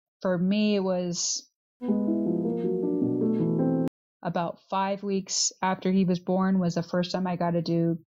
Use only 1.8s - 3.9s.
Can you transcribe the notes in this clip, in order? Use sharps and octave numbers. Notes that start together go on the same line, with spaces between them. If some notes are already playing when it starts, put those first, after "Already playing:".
Already playing: B3
G#3
E4
F3
A#3
F#3
D4
B2
A3
E3
C4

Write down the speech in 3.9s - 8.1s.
about five weeks after he was born was the first time I got to do